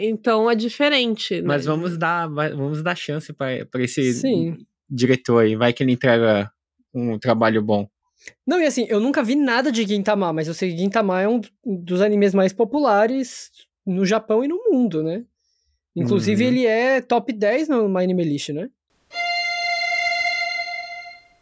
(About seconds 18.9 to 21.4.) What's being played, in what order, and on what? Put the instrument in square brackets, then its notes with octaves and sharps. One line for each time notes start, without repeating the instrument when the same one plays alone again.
[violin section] F5 C7